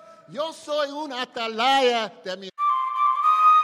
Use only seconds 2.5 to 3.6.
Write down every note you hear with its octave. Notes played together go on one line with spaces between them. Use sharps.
D6
C6
D6
C6
D6
D#6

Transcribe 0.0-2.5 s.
Yo soy un atalaya de mi